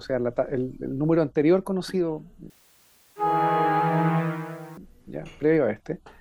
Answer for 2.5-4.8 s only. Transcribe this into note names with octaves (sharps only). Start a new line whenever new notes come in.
D#3 E3 G#4